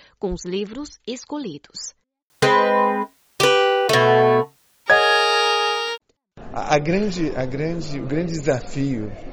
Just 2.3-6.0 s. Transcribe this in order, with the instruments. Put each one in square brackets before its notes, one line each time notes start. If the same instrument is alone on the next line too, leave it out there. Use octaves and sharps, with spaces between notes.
[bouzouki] G#3 C4 B4
G4 B4
B2 A3
[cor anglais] G#4 [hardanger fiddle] A#4 [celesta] C#5 D#5 F#5 [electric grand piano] G#6